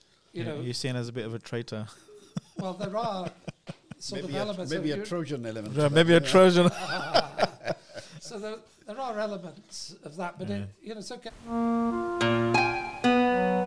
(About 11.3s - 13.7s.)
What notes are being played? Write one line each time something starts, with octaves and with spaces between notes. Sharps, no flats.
A#3
F4
A#2
G5 G#5
B3
F#3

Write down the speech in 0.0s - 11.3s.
you know, you're seen as a bit of a traitor. well, there are sort maybe of a, elements. maybe of a you- Trojan element. To maybe a yeah. Trojan. so there, there are elements of that, but Yeah. it, you know, it's okay.